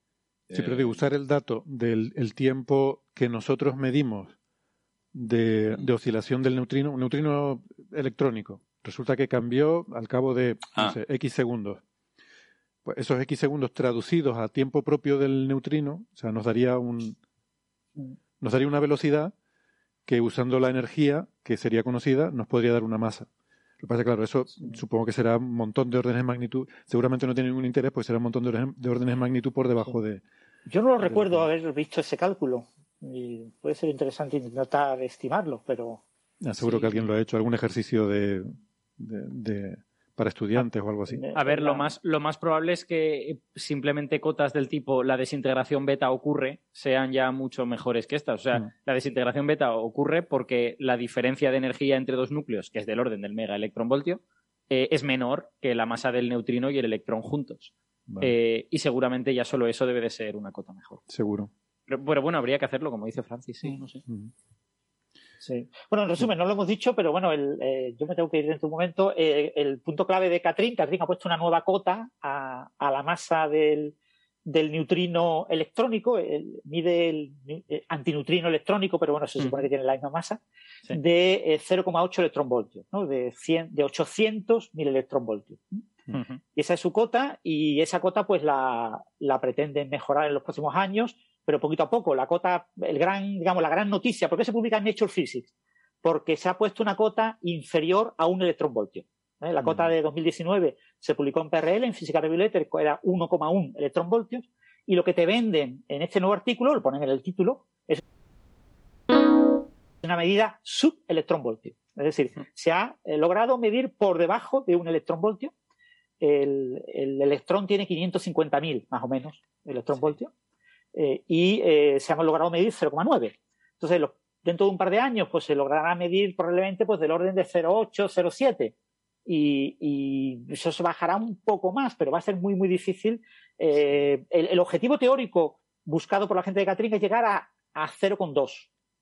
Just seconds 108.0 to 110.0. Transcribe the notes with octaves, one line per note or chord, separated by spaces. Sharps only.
B3 C#4 D#4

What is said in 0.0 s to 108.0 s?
Sí, pero de usar el dato del tiempo que nosotros medimos de, de oscilación del neutrino, un neutrino electrónico, resulta que cambió al cabo de no ah. sé, X segundos. Pues esos X segundos traducidos a tiempo propio del neutrino, o sea, nos daría un nos daría una velocidad que usando la energía que sería conocida nos podría dar una masa. Lo que pasa es claro, eso supongo que será un montón de órdenes de magnitud. Seguramente no tiene ningún interés, pues será un montón de órdenes de magnitud por debajo de. Yo no lo recuerdo haber visto ese cálculo. Y puede ser interesante intentar estimarlo, pero. Seguro que alguien lo ha hecho, algún ejercicio de, de, para estudiantes o algo así. A ver, lo más, lo más probable es que simplemente cotas del tipo la desintegración beta ocurre sean ya mucho mejores que estas. O sea, mm. la desintegración beta ocurre porque la diferencia de energía entre dos núcleos, que es del orden del mega electronvoltio, eh, es menor que la masa del neutrino y el electrón juntos. Eh, y seguramente ya solo eso debe de ser una cota mejor. Seguro. Pero, bueno, habría que hacerlo, como dice Francis, sí, no sé. Sí. Bueno, en resumen, no lo hemos dicho, pero bueno, el, eh, yo me tengo que ir dentro de un momento. Eh, el punto clave de Catrin, Catrin ha puesto una nueva cota a, a la masa del, del neutrino electrónico, el, mide el, eh, antineutrino electrónico, pero bueno, se supone que tiene la misma masa, de 0,8 electronvoltios, ¿no? de, 100, de 800 mil electronvoltios. Y esa es su cota, y esa cota pues la, la pretenden mejorar en los próximos años pero poquito a poco. La cota, el gran, digamos, la gran noticia, ¿por qué se publica en Nature Physics? Porque se ha puesto una cota inferior a un electronvoltio. ¿eh? La cota de 2019 se publicó en PRL, en física review letter, era 1,1 electronvoltios, y lo que te venden en este nuevo artículo, lo ponen en el título, es